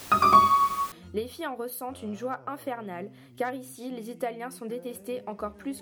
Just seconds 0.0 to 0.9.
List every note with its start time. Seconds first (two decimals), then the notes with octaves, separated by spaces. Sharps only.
0.12 D#6
0.22 D6
0.33 C#6